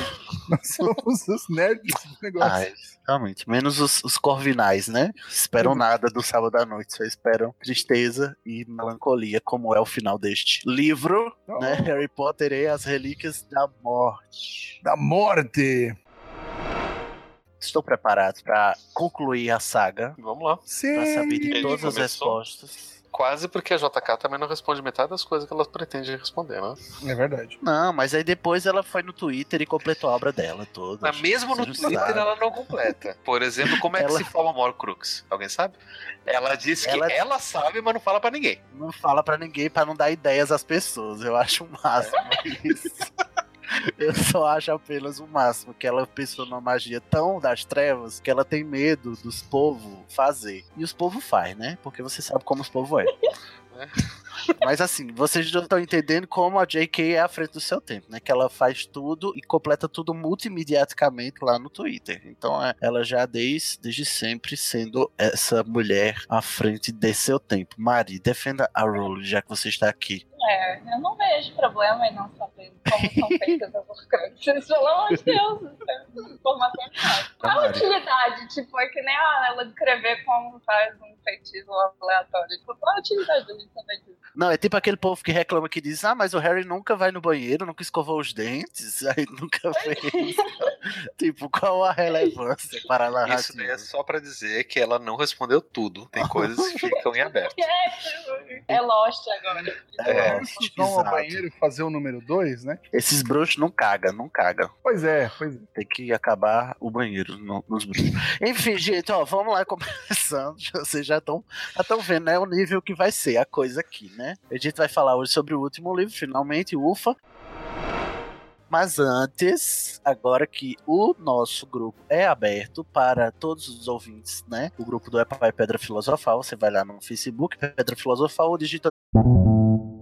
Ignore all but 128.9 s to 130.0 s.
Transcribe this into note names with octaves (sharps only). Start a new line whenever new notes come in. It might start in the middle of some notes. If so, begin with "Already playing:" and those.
A2
B2
F#2
A2